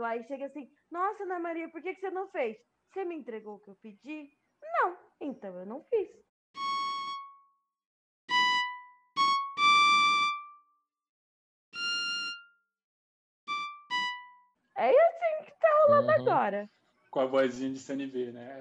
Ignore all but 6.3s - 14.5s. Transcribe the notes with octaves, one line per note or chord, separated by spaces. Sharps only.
C#6
B5
C#6
D6
F6
D6
B5